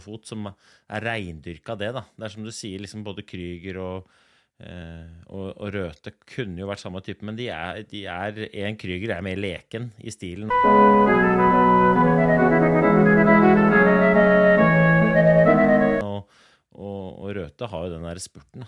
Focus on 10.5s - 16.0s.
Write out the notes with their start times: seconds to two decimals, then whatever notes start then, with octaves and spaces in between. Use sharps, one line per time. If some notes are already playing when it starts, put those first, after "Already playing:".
Already playing: B4
10.63 C#3 G#3 B3
11.06 B2 F#3 B3 G#4
11.21 A4
11.36 B4
11.51 B2 F#3 B3
11.94 C#3 E3 B3 B4
12.05 C#5
12.17 E5
12.27 D#5
12.38 C#3 E3 B3 F#4
12.49 E4
12.60 D#4
12.71 D#4
12.82 C#3 E3 G#3 E4
12.93 F#4
13.04 G#4
13.15 E4
13.25 C#3 E3 G#3 E4
13.41 F#4
13.56 A4
13.70 C#3 F#3 A3 C#4 G#4
13.85 D#5
13.99 E5
14.13 C#3 F#3 A3 C#4 D#5
14.58 A2 E3 A3 C#5
15.02 A2 E3 A3 C#5
15.13 D#5
15.23 D#5
15.34 D#5
15.45 D#3 G#3 B3 E5
15.57 E5
15.67 D#5
15.79 C#5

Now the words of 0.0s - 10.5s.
fot, som er reindyrka det. da, Det er som du sier, liksom både Krüger og, eh, og, og, Røthe kunne jo vært samme type, men de er, de en Krüger er mer leken i stilen.